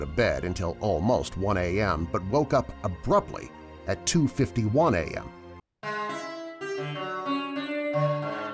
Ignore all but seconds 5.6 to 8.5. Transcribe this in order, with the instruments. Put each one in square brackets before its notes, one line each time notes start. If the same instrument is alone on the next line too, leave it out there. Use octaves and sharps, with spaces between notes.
[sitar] G#3
E4
G4
D3
F#3
C#4
D4
D3
G#2